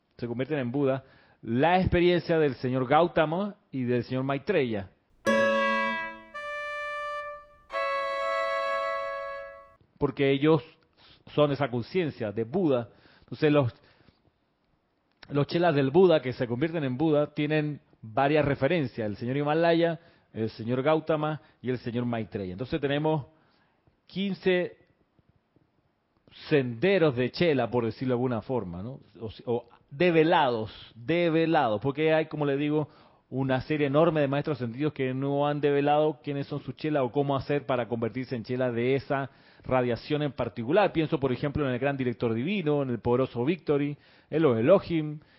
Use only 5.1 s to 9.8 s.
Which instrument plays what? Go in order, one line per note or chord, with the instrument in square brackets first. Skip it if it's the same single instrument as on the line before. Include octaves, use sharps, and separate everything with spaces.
[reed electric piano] A3 [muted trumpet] E4 [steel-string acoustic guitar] C#5
[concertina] D5
[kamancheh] C#5 E5